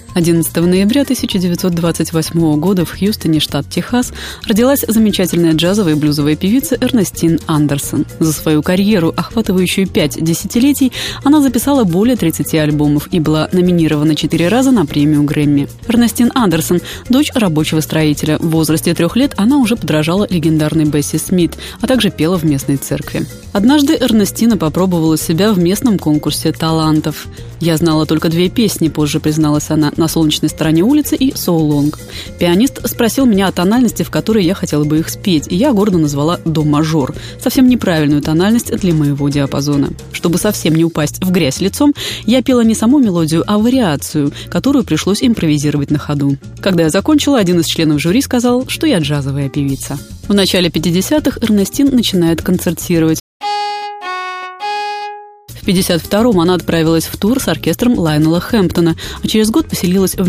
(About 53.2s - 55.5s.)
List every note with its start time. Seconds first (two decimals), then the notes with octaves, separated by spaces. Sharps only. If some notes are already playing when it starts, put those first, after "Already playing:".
53.42 G#4
54.01 F#4
54.61 G#4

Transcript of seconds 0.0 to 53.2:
11 ноября 1928 года в Хьюстоне, штат Техас, родилась замечательная джазовая и блюзовая певица Эрнестин Андерсон. За свою карьеру, охватывающую пять десятилетий, она записала более 30 альбомов и была номинирована четыре раза на премию Грэмми. Эрнестин Андерсон– дочь рабочего строителя. В возрасте трех лет она уже подражала легендарной Бесси Смит, а также пела в местной церкви. Однажды Эрнестина попробовала себя в местном конкурсе талантов. «Я знала только две песни», позже призналась она, «На солнечной стороне улицы» и «So Long». Пианист спросил меня о тональности, в которой я хотела бы их спеть, и я гордо назвала «до мажор», совсем неправильную тональность для моего диапазона. Чтобы совсем не упасть в грязь лицом, я пела не саму мелодию, а вариацию, которую пришлось импровизировать на ходу. Когда я закончила, один из членов жюри сказал, что я джазовая певица. В начале 50-х Эрнестин начинает концертировать.